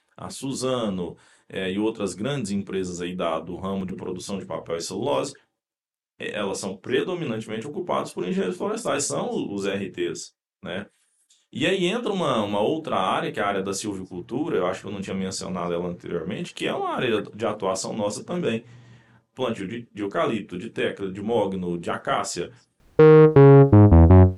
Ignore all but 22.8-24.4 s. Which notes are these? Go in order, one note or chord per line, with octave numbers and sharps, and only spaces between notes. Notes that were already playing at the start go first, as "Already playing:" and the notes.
D#3
C#3
G#2
E2
F#2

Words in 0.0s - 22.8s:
a Suzano é, e outras grandes empresas aí da, do ramo de produção de papel e celulose, é, elas são predominantemente ocupadas por engenheiros florestais, são os RTs, né? E aí entra uma, uma outra área, que é a área da silvicultura, eu acho que eu não tinha mencionado ela anteriormente, que é uma área de atuação nossa também. Plantio de, de eucalipto, de tecla, de mogno, de acácia,